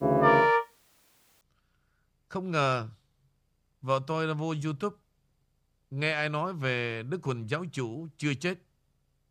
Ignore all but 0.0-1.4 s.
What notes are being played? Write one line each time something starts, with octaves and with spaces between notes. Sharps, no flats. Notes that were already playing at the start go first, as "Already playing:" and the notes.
Already playing: D2 C#3 E3
A#4 D5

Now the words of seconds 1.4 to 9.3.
Không ngờ, Vợ tôi đã vô Youtube, Nghe ai nói về Đức Huỳnh giáo chủ chưa chết.